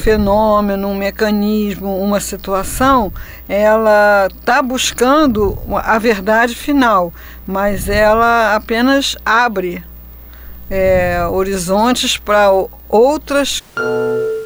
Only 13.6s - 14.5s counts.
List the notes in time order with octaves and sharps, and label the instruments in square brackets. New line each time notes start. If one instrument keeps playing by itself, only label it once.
[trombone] B2 [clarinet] A4 [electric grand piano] F6